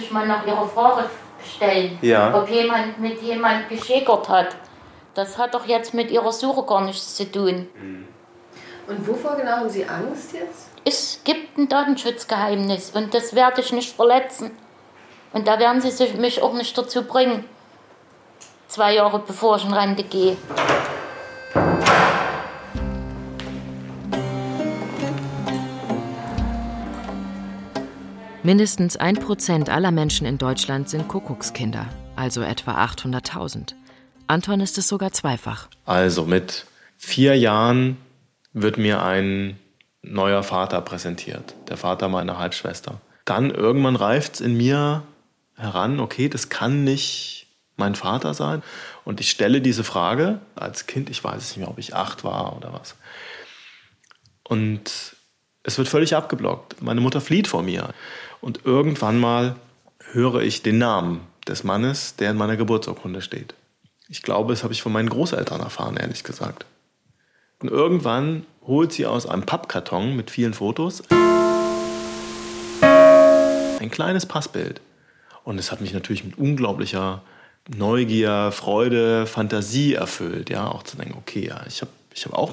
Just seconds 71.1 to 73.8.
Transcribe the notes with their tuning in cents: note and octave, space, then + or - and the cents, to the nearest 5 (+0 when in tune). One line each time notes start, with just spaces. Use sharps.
A3 +0 F4 +0
C#4 -5 D#5 +25